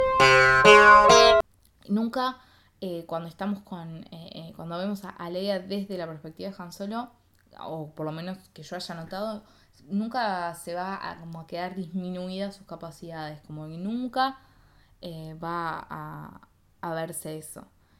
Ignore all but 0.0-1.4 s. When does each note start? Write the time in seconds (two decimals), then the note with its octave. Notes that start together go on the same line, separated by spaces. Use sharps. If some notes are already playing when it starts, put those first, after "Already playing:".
Already playing: C5
0.20 C3
0.64 G#3 C#5
1.04 C#5
1.08 A#3 E5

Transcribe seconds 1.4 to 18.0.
nunca eh, cuando estamos con, eh, eh, cuando vemos a, Leia desde la perspectiva de Han Solo, o por lo menos que yo haya notado, nunca se va a, como a quedar disminuida sus capacidades, como que nunca va a, verse eso.